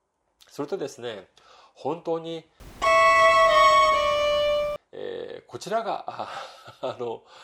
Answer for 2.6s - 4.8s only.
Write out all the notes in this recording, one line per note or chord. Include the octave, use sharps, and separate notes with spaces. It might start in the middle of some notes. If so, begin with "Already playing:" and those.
E5 C#6
D#5 C#6
D5